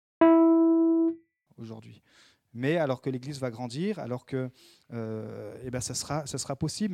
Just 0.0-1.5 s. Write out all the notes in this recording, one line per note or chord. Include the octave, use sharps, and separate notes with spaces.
E4